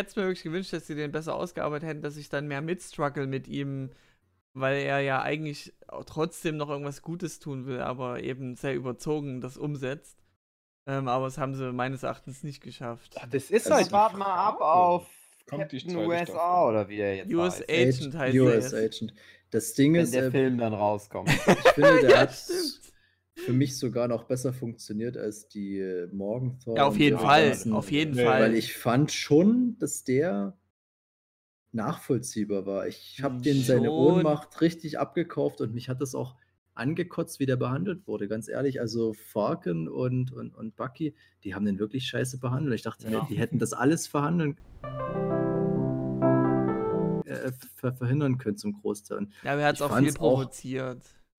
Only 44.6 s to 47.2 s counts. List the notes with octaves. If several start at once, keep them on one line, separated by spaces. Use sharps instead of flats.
C3 D5
C5
E3 G3
G4
C3 E4
E3 G3
C3
G3
C3 E4
G3 G4
A2 A4
E3 G3